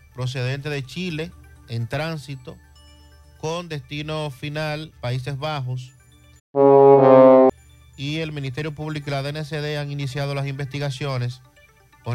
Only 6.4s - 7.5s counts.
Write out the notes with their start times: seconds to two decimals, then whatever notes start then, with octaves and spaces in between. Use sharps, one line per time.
6.56 C#3
6.98 C3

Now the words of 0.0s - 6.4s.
procedente de Chile en tránsito con destino final Países Bajos